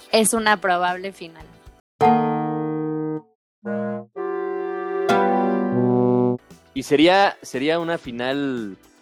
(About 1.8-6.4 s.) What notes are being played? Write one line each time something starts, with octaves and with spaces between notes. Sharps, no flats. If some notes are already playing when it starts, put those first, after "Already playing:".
D#3 A#3 A4 F#5 A5
A#2 G#3
F#3 F4 G4
G3 B3 F5
B2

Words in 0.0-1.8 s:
Es una probable final.